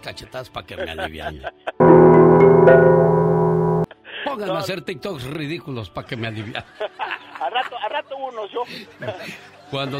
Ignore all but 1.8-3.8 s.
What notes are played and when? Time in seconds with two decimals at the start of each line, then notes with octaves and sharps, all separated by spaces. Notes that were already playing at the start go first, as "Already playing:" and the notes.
Already playing: E1 D2
1.88 E4
2.14 F#4
2.40 G4
2.67 C5 E5